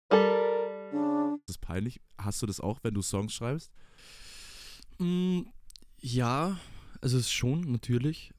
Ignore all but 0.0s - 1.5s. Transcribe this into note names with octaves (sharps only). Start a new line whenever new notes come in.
G3 A4 A#4
C#3 D4